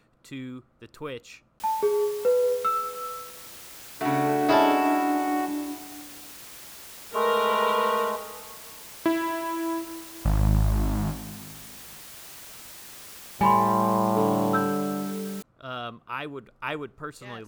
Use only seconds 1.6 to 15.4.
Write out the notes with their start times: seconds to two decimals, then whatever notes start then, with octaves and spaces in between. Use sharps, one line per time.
1.64 A5
1.83 G#4
2.25 B4
2.65 E6
4.01 C#3 A3 D4 F#4
4.49 G#3 C#4 E4 A5
7.14 G#3 A3 A#4 B4
9.06 E4
10.25 G#1
13.41 A2 G3 G#5 B5 C6
14.16 D3
14.53 E6 G6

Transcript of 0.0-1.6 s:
to the Twitch,